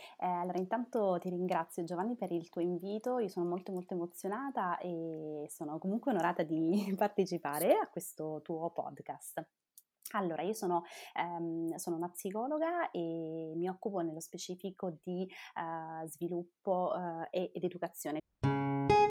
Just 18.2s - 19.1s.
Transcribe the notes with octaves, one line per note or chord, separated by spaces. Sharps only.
C#3
G#4